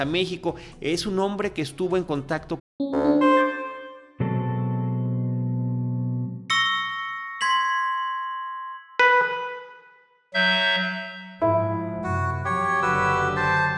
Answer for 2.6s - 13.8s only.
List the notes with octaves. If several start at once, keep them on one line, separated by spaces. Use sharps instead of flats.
C#4
D2
D4
C5
D6 G6 A6
B2 F#3 G#3 C4 A4
C#6 E6 A#6 C#7
C6 G#6 B6 F#7
B4
F#3 E5 G6
G#2 F3 E4
F#2 C3 F#4
F2 F#3 G4 C#5
F#1 D3 F#3 F#4 B4 E6
C5 A5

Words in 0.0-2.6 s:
a México. Es un hombre que estuvo en contacto